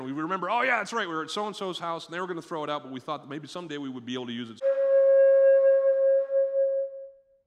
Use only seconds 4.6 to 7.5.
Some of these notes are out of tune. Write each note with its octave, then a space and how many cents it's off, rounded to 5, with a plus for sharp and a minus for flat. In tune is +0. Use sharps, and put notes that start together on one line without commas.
C#5 -35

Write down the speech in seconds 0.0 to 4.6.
And we would remember, oh, yeah, that's right. We were at so and so's house, and they were going to throw it out, but we thought that maybe someday we would be able to use it.